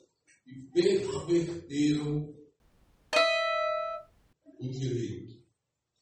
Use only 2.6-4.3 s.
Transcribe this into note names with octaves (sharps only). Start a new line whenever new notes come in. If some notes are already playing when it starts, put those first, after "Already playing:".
D#5 E5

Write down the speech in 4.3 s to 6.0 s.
o direito.